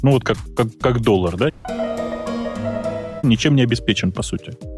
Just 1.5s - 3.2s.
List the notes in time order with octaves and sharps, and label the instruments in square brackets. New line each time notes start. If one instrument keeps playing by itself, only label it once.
[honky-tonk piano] F#5
[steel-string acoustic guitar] A#3 [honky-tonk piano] E5
[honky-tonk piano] E5
D#5
[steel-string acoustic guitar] E3 [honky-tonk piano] D#5
[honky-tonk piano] D#5
[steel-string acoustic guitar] A#3 [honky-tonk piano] C#5
[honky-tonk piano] D#5
[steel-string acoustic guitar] G#2
[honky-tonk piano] E5
D#5
[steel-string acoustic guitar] E3 [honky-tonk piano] E5